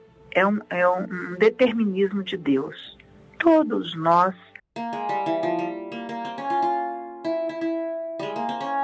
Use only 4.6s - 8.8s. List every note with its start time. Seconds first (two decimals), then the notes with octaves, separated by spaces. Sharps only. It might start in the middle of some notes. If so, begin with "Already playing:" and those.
4.76 A#3
4.93 G#3
5.09 G3
5.26 E3
5.43 F3
5.59 G3
5.92 A#3
6.09 A#3
6.25 C4
6.38 C#4
6.50 F4
6.62 F4
7.24 E4
7.49 E4
7.61 E4
8.19 G3 G#3
8.36 A#3
8.49 C4
8.61 C#4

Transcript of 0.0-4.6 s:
é um, é um determinismo de Deus. Todos nós